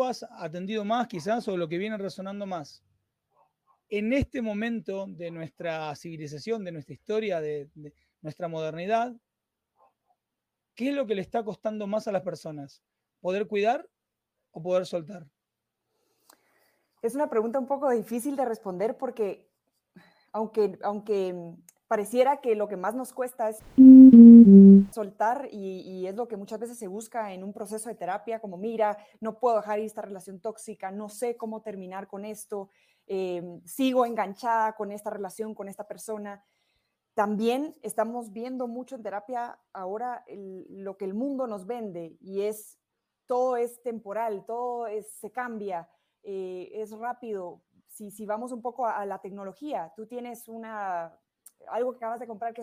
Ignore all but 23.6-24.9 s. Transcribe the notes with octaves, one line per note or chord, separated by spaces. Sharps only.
C4
A#3
G3